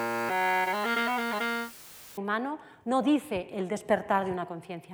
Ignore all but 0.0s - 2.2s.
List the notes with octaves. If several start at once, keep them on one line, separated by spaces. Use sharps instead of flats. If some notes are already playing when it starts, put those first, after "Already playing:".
Already playing: A#2
F#3
F#3
G#3
A#3
A#3
B3
A#3
G#3
A#3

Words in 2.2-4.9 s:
humano no dice el despertar de una conciencia